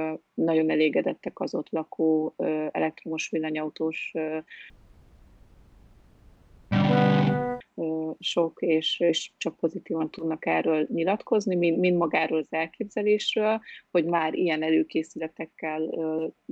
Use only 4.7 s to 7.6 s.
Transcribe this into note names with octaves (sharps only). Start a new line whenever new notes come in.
B2 D3 G3
B3
B3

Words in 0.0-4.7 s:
nagyon elégedettek az ott lakó elektromos villanyautós